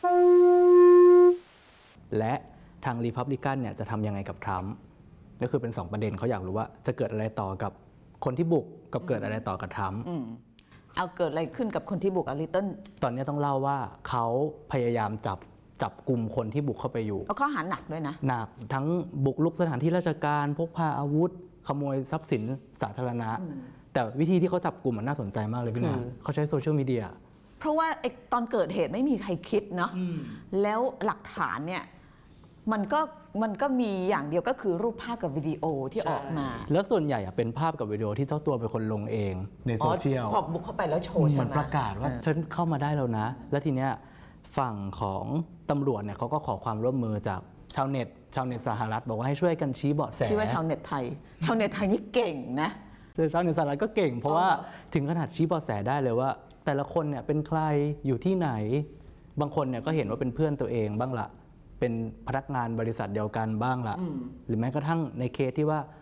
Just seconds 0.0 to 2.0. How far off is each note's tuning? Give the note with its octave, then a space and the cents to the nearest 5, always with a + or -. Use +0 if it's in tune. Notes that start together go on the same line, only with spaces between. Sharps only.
F4 +30